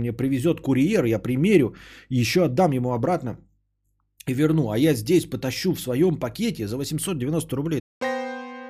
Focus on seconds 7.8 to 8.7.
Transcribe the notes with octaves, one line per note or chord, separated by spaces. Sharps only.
B3 C5 G5 A#6